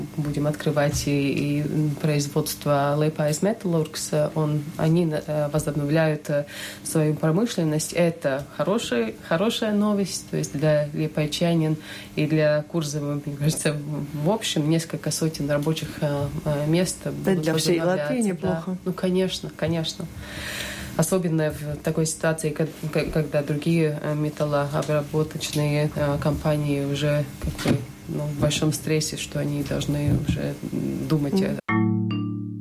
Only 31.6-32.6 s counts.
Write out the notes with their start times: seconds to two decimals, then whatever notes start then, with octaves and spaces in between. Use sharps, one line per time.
31.69 A2 F#3 A3 E4
32.11 D4